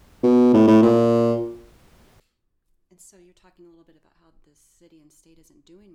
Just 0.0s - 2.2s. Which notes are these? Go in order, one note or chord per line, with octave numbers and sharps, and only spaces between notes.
B2
A2
A2
A#2